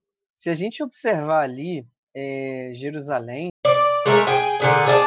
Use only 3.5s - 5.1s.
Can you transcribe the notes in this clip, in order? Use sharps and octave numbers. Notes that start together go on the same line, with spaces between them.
D5
G#3 A3 A#4 E5
G#4 G5 G#5
A#2 D3 G#4
G#4 D5 E5 A5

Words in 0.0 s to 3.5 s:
Se a gente observar ali é, Jerusalém,